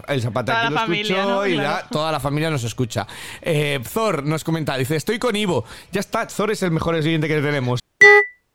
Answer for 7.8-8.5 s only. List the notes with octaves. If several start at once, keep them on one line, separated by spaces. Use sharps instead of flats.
G#4 B6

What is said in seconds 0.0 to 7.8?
El Zapataki lo escuchó y toda la familia nos escucha. Eh, Thor nos comenta, dice, estoy con Ivo. Ya está, Thor es el mejor siguiente que tenemos.